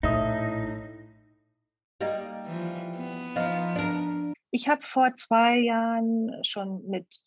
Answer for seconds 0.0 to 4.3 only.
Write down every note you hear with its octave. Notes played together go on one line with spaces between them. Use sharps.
A#1 A2 D#4 E4 E5 D#6
G3 A#3 D#4
E3 F3
B3
F3 D#4 F4
D4 A#4